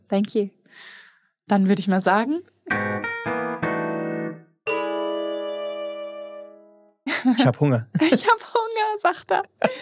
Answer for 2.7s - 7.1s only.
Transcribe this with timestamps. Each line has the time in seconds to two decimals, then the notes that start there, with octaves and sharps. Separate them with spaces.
2.71 G#2 B2 F#4 G4
3.04 A#4
3.26 E3 A#3 B3
3.63 E3 G3 A3 D4 D#4 F#4
4.67 G#3 E4 A4 D5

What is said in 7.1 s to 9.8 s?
Ich habe Hunger. ich habe Hunger, sagt er.